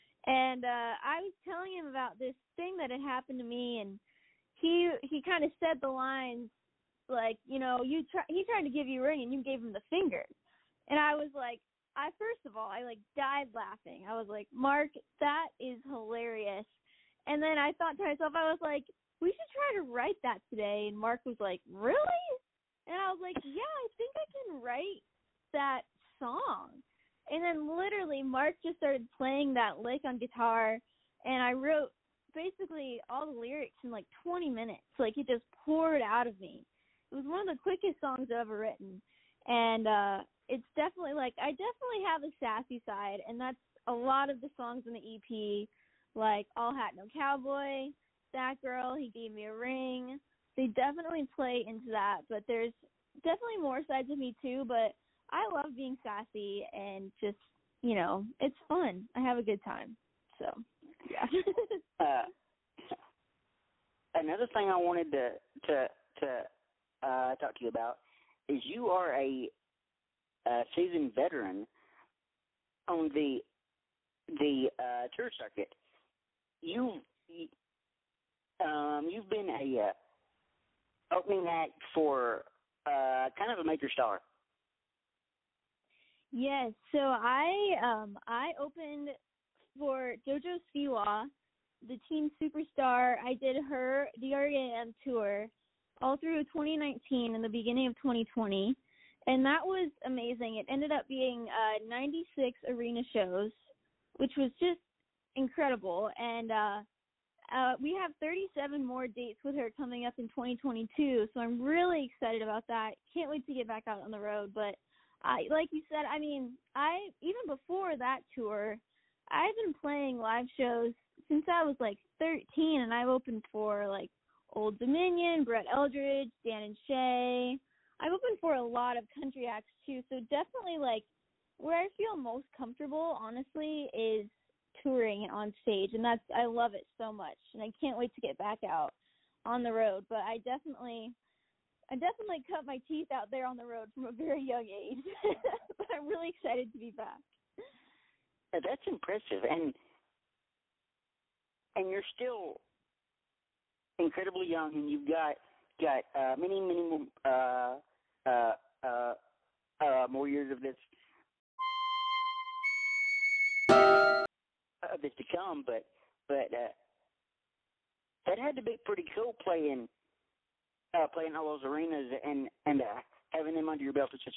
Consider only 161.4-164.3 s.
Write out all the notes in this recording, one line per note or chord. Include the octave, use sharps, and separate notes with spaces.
C6
C#7
G4 D#5 E5 F6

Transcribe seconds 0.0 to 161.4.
And uh I was telling him about this thing that had happened to me and he he kind of said the lines like, you know, you try he tried to give you a ring and you gave him the finger. And I was like I first of all, I like died laughing. I was like, "Mark, that is hilarious." And then I thought to myself, I was like, "We should try to write that today." And Mark was like, "Really?" And I was like, "Yeah, I think I can write that song." And then literally Mark just started playing that lick on guitar and I wrote basically all the lyrics in like 20 minutes. Like it just poured out of me. It was one of the quickest songs I've ever written. and uh it's definitely like I definitely have a sassy side, and that's a lot of the songs in the EP, like All Hat No Cowboy, That Girl, He Gave Me a Ring. They definitely play into that, but there's definitely more sides of me too. But I love being sassy and just you know it's fun. I have a good time. So yeah. uh, another thing I wanted to to to uh, talk to you about is you are a, a seasoned veteran on the the uh, tour circuit. You um, you've been a uh, opening act for uh, kind of a major star. Yes, so I um I opened for JoJo Siwa, the team superstar. I did her D.R.E.A.M. tour all through 2019 and the beginning of 2020, and that was amazing. It ended up being uh, 96 arena shows, which was just incredible. And uh, uh, we have 37 more dates with her coming up in 2022, so I'm really excited about that. Can't wait to get back out on the road. But I, like you said, I mean, I even before that tour, I've been playing live shows since I was like 13, and I've opened for like Old Dominion, Brett Eldredge, Dan and Shay. I've opened for a lot of country acts too, so definitely like where I feel most comfortable, honestly, is touring and on stage, and that's I love it so much, and I can't wait to get back out on the road. But I definitely, I definitely cut my teeth out there on the road from a very young age. but I'm really excited to be back. That's impressive, and and you're still incredibly young, and you've got got uh, many many uh, uh, uh, uh, more years of this